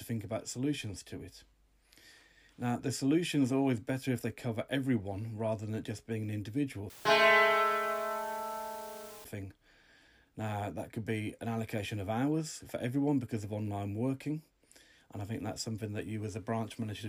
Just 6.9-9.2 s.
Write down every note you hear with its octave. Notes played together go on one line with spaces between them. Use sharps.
G#3 A3